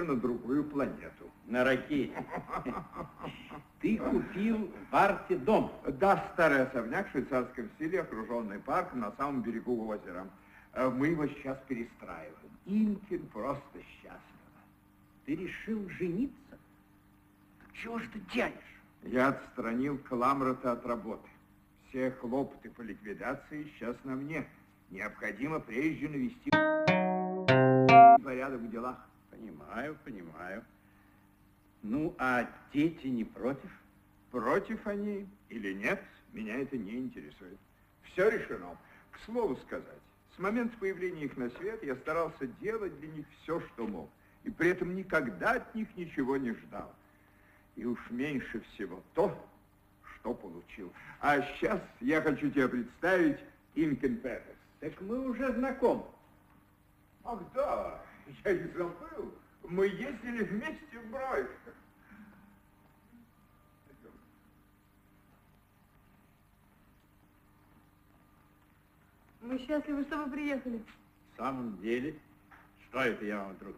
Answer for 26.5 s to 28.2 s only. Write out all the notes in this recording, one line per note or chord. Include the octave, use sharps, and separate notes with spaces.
D#4
F#3
C3
A#3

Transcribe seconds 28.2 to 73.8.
порядок в делах. Понимаю, понимаю. Ну, а дети не против? Против они или нет, меня это не интересует. Все решено. К слову сказать, с момента появления их на свет я старался делать для них все, что мог. И при этом никогда от них ничего не ждал. И уж меньше всего то, что получил. А сейчас я хочу тебе представить Инкен Петерс. Так мы уже знакомы. Ах да, я и забыл. Мы ездили вместе в Брайт. Мы счастливы, что вы приехали. В самом деле, что это я вам вдруг